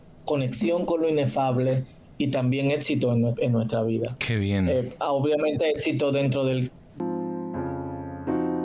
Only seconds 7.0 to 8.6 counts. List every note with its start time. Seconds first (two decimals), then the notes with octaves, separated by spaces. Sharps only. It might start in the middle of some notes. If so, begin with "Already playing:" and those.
Already playing: G#2 F3 C4 F4
7.54 F2 C#3 F3
8.27 F3 C4 D#4 F#4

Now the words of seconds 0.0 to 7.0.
conexión con lo inefable y también éxito en, nuestra vida. Qué bien. Eh, obviamente éxito dentro del,